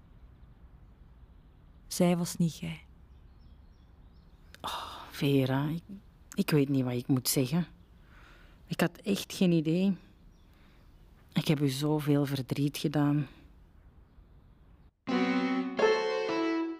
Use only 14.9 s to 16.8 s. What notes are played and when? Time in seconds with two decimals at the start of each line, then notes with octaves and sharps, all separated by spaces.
15.09 F#3 B3 C4 F#4
15.79 F#4 A4 C5 C#5
16.29 E4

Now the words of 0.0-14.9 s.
Zij was niet jij. Vera, ik, ik weet niet wat ik moet zeggen. Ik had echt geen idee. Ik heb u zoveel verdriet gedaan.